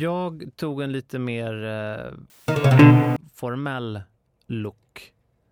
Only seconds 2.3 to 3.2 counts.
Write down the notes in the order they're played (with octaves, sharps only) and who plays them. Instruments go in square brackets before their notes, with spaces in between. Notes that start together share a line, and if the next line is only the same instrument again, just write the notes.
[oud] D#3
D3
C#3
C3
[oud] B2 [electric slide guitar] D3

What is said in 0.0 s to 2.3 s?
Jag tog en lite mer eh,